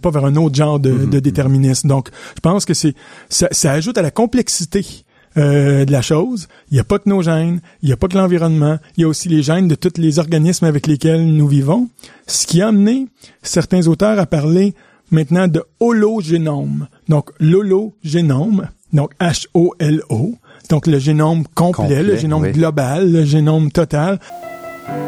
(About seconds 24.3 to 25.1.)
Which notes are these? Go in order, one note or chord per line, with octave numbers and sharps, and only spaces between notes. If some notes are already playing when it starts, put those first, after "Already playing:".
Already playing: F3 F5
E5
E5
F5
D3 G3 B3